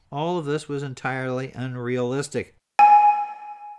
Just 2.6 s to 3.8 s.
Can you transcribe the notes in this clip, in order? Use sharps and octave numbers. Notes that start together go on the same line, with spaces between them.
G#5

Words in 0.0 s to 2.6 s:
All of this was entirely unrealistic.